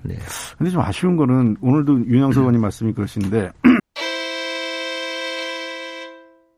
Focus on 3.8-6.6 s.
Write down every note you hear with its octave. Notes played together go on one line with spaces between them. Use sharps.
E4 C5